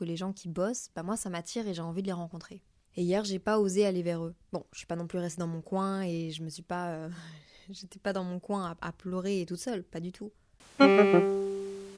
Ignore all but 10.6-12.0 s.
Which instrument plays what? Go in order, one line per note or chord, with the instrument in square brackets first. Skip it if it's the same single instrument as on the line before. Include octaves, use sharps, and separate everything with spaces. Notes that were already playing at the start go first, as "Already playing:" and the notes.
[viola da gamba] G3 [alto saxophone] C#4
[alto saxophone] G#3
F3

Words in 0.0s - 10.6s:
les gens qui bossent, bah moi ça m'attire et j'ai envie de les rencontrer. Et hier, j'ai pas osé aller vers eux. Bon, je suis pas non plus restée dans mon coin et je me suis pas. Euh, j'étais pas dans mon coin à, pleurer et toute seule, pas du tout.